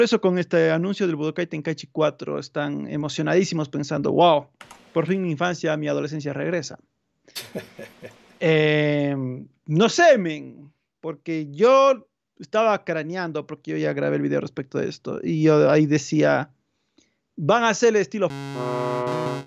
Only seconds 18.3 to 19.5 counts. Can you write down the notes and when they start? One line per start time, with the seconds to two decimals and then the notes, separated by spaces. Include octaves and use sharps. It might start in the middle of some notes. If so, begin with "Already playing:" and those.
Already playing: C#3
18.56 B2
19.06 C#3
19.12 D#3
19.26 C#3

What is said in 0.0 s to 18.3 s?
eso con este anuncio del Budokai Tenkaichi 4 están emocionadísimos pensando, wow, por fin mi infancia, mi adolescencia regresa. Em, no sé, men, porque yo estaba craneando, porque yo ya grabé el video respecto de esto, y yo ahí decía, van a hacer el estilo